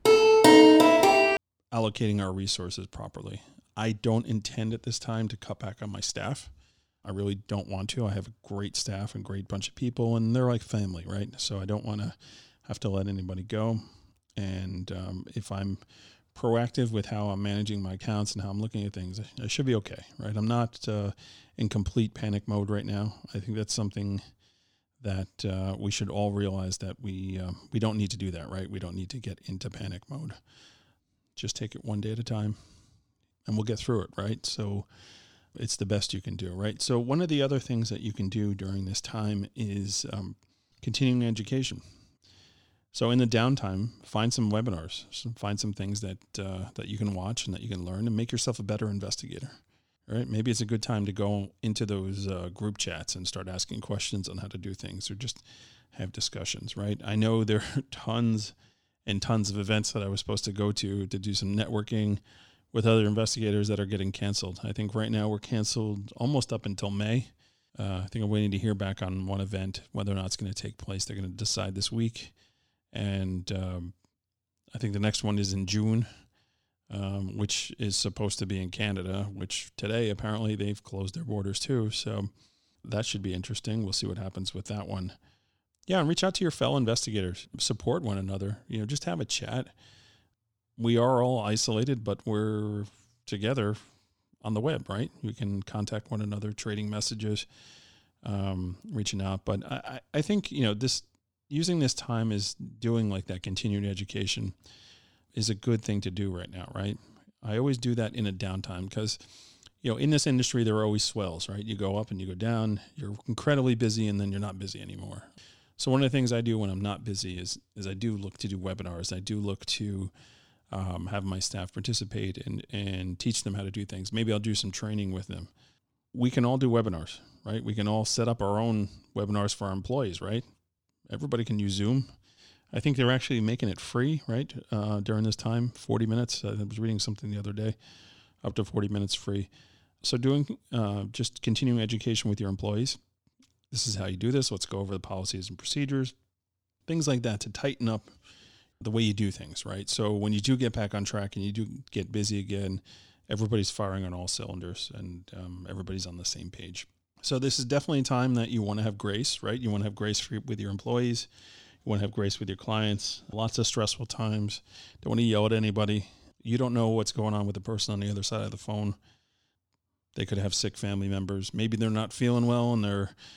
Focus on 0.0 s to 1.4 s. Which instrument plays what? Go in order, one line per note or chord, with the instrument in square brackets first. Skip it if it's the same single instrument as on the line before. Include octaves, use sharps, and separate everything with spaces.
[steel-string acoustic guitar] A4
D#4
E4
G4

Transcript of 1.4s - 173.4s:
allocating our resources properly. I don't intend at this time to cut back on my staff. I really don't want to. I have a great staff and great bunch of people, and they're like family, right? So I don't want to have to let anybody go. And um, if I'm proactive with how I'm managing my accounts and how I'm looking at things, I should be okay, right? I'm not uh, in complete panic mode right now. I think that's something that uh, we should all realize that we uh, we don't need to do that, right? We don't need to get into panic mode. Just take it one day at a time, and we'll get through it, right? So it's the best you can do, right? So one of the other things that you can do during this time is um, continuing education. So in the downtime, find some webinars, find some things that uh, that you can watch and that you can learn, and make yourself a better investigator right? Maybe it's a good time to go into those uh, group chats and start asking questions on how to do things or just have discussions, right? I know there are tons and tons of events that I was supposed to go to to do some networking with other investigators that are getting canceled. I think right now we're canceled almost up until May. Uh, I think I'm waiting to hear back on one event, whether or not it's going to take place. They're going to decide this week. And um, I think the next one is in June. um, which is supposed to be in Canada, which today apparently they've closed their borders too. So that should be interesting. We'll see what happens with that one. Yeah, and reach out to your fellow investigators, support one another. You know, just have a chat. We are all isolated, but we're together on the web, right? We can contact one another, trading messages, um, reaching out. But I, I think you know this using this time is doing like that continued education is a good thing to do right now, right? I always do that in a downtime because you know in this industry there are always swells, right? You go up and you go down. You're incredibly busy, and then you're not busy anymore. So one of the things I do when I'm not busy is is I do look to do webinars. I do look to um, have my staff participate and and teach them how to do things. Maybe I'll do some training with them. We can all do webinars, right? We can all set up our own webinars for our employees, right? Everybody can use Zoom. I think they're actually making it free, right? Uh, during this time, 40 minutes. I was reading something the other day, up to 40 minutes free. So, doing uh, just continuing education with your employees. This is how you do this. Let's go over the policies and procedures, things like that to tighten up the way you do things, right? So, when you do get back on track and you do get busy again, everybody's firing on all cylinders and um, everybody's on the same page. So, this is definitely a time that you want to have grace, right? You want to have grace for, with your employees you want to have grace with your clients. Lots of stressful times. Don't want to yell at anybody. You don't know what's going on with the person on the other side of the phone. They could have sick family members. Maybe they're not feeling well and they're